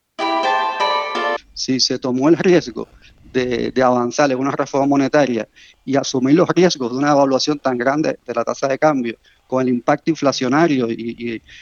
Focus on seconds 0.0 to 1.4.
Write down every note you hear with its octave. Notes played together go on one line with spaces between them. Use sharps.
E4 G4 G5 B5
C5 G5 A5
A4 D5 B5
F4 A4 D5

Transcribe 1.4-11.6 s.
si se tomó el riesgo de, avanzar en una reforma monetaria y asumir los riesgos de una evaluación tan grande de la tasa de cambio con el impacto inflacionario y,